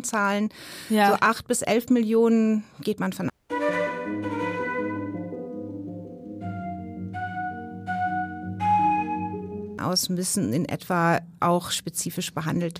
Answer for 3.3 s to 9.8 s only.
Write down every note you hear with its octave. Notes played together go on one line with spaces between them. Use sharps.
D4 B4
D5
F3 B4
B3
G#2
D4 B4
A#4
F3 B4
B3
G#2
D4
F3
B3
G#2
D4
F3
B3
G#2
F#2 F5
D#3
A#3
F#2
F#2 F#5
D#3
A#3
F#2
F#2 F#5
D#3
A#3
F#2
F#2 G#5
D#3
A#3
F#2
G#4
G#3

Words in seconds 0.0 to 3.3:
Zahlen. Ja. So acht bis elf Millionen geht man von